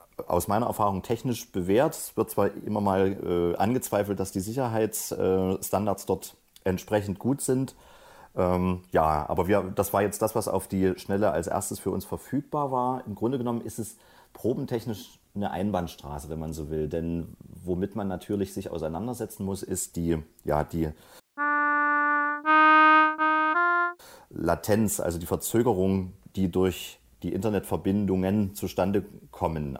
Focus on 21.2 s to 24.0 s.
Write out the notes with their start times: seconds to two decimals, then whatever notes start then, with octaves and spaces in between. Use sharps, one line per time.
21.39 D4
22.47 D#4
23.19 D#4
23.55 F4